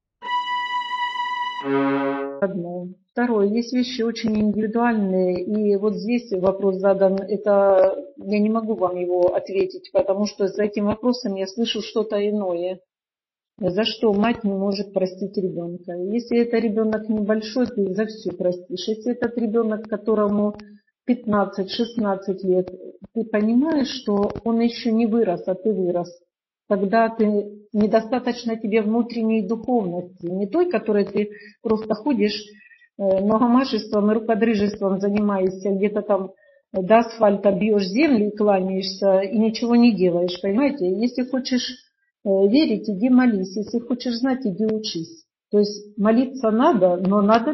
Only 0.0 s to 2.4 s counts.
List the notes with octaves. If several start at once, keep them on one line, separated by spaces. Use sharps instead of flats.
B5
C#3